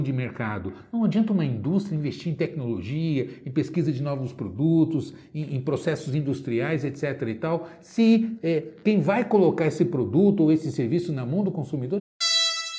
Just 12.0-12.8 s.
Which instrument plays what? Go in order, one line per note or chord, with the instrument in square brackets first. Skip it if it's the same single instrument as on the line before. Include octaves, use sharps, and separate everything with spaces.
[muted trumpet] E5